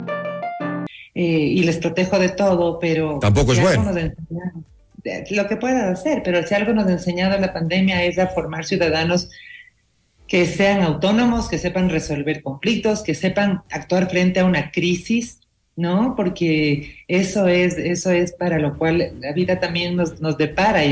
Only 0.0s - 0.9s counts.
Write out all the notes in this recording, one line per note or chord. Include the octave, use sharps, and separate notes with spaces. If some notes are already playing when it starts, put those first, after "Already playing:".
Already playing: C3 F3 A#3
D5
D5
F5
C3 F3 D4 D5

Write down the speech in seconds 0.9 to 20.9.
eh, y les protejo de todo, pero... Tampoco es bueno. Lo que pueda hacer, pero si algo nos ha enseñado la pandemia es a formar ciudadanos que sean autónomos, que sepan resolver conflictos, que sepan actuar frente a una crisis, ¿no? Porque eso es, eso es para lo cual la vida también nos, nos depara y